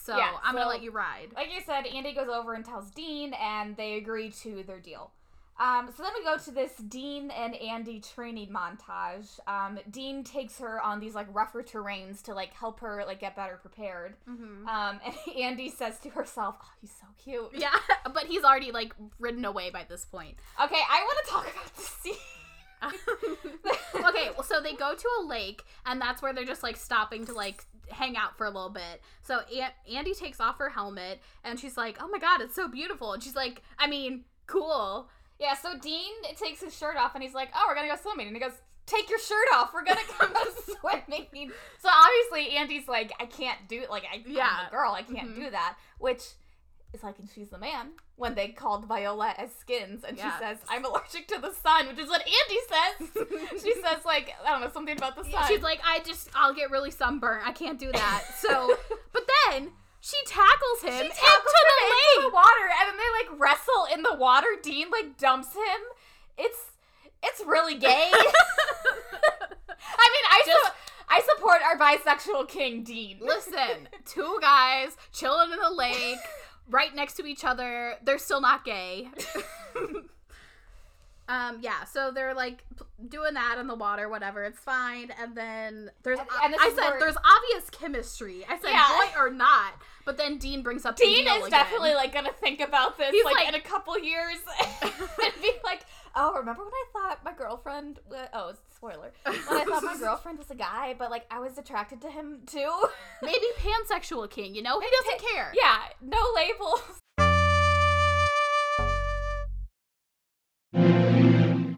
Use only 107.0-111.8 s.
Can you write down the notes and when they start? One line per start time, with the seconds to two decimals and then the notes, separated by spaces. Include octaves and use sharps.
107.18 F2 D5
108.79 F#1
110.72 A#2 E3 F3 C4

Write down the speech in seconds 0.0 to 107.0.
So Yeah, I'm gonna let you ride. Like you said, Andy goes over and tells Dean, and they agree to their deal. Um, so then we go to this Dean and Andy training montage. Um, Dean takes her on these like rougher terrains to like help her like get better prepared. Um, and Andy says to herself, "Oh, he's so cute." Yeah, but he's already like ridden away by this point. Okay, I want to talk about the scene. okay, well, so they go to a lake, and that's where they're just like stopping to like hang out for a little bit. So An- Andy takes off her helmet, and she's like, "Oh my god, it's so beautiful!" And she's like, "I mean, cool." Yeah, so Dean takes his shirt off and he's like, "Oh, we're gonna go swimming," and he goes, "Take your shirt off. We're gonna come go swimming." So obviously, Andy's like, "I can't do it. Like, I, Yeah. I'm a girl. I can't mm-hmm. do that." Which is like and She's the Man when they called Viola as skins, and Yeah. she says, "I'm allergic to the sun," which is what Andy says. she says like, I don't know, something about the sun. She's like, "I just, I'll get really sunburnt. I can't do that." So, but then she tackles him She into tackles the him lake. into the water, and then they like wrestle in the water. Dean like dumps him. It's it's really gay. I mean, I su- I support our bisexual king, Dean. Listen, two guys chilling in the lake, right next to each other. They're still not gay. um, yeah. So they're like p- doing that in the water, whatever. It's fine. And then there's, And- and I said where- there's obvious chemistry. I said Yeah. boy or not. But then Dean brings up Dean is again. definitely like gonna think about this like, like- in a couple years and be like, "Oh, remember when I thought my girlfriend? Oh, spoiler. When I thought my girlfriend was a guy, but like I was attracted to him too." maybe pansexual king. You know, he doesn't care. yeah, no labels.